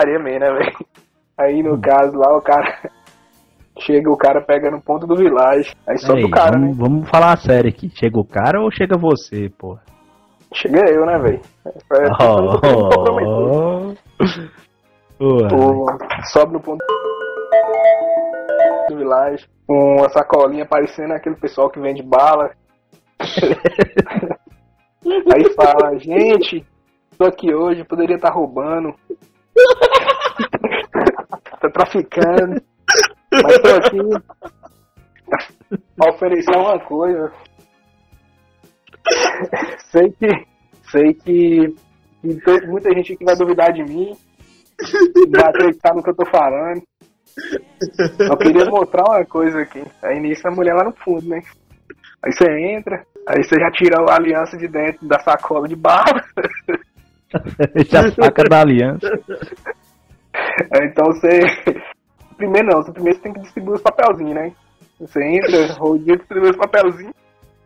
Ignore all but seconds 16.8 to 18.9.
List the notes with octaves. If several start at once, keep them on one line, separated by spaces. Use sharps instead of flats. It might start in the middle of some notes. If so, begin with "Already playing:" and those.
Already playing: C5
A4 C6
A4
C5
A4
A4 E5
A5
A4
G5
A4 E5
E4
E4
C5
C5 D5
E5
E4
A5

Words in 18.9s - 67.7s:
do vilage, com uma sacolinha parecendo aquele pessoal que vende bala. Aí fala, gente, tô aqui hoje, poderia estar roubando. tô traficando. Mas tô aqui pra oferecer uma coisa. sei que. Sei que, que muita gente aqui vai duvidar de mim. Vai acreditar no que eu tô falando. Eu queria mostrar uma coisa aqui. Aí nisso a mulher lá no fundo, né? Aí você entra, aí você já tira a aliança de dentro da sacola de bala. Já saca da aliança. Aí, então você. Primeiro não, você primeiro você tem que distribuir os papelzinhos, né? Você entra, rodinha, distribui os papelzinhos